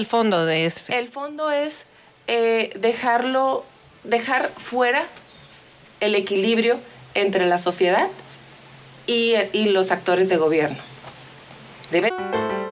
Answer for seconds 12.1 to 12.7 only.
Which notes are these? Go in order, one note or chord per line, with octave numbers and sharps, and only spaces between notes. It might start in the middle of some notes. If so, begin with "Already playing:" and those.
Already playing: F#4
G3
A2 A4 C5
G3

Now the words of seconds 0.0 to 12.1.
fondo de esto? El fondo es eh, dejarlo, dejar fuera el equilibrio entre la sociedad y, los actores de gobierno. Debe